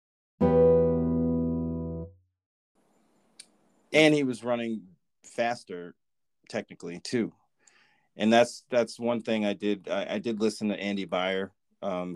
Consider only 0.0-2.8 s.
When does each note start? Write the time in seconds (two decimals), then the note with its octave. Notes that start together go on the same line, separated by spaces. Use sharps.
0.41 E2 B3 F#4 G4 C#5